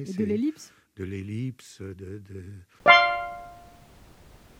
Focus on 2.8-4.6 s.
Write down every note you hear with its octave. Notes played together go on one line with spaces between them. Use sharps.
D5 F5 C6